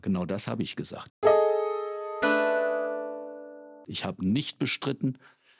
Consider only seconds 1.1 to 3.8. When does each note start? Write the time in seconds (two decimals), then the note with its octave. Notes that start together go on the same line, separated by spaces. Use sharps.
1.23 G#4 A4 D#5
2.22 A3 D4 B4